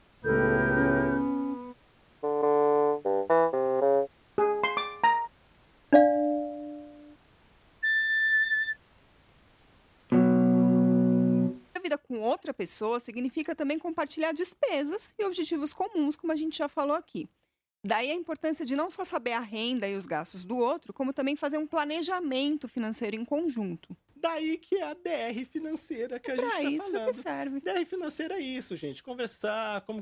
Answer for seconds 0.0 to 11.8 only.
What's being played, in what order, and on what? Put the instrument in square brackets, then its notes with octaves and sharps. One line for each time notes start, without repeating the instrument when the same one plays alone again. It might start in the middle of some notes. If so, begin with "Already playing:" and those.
[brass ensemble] C#2 A2 [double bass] B3 [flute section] G4 A#4 G6 [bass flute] A4
[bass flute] C#4
[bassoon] D3
D3
G2
E3
C3
C#3
[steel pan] G#4
C6
D6
A#5
[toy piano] D4 D5 F5
[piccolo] A6
[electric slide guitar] B2 F#3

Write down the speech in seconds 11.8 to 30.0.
a vida com outra pessoa significa também compartilhar despesas e objetivos comuns, como a gente já falou aqui. Daí a importância de não só saber a renda e os gastos do outro, como também fazer um planejamento financeiro em conjunto. Daí que é a DR financeira que a gente está isso falando. que serve. DR financeira é isso, gente. Conversar, como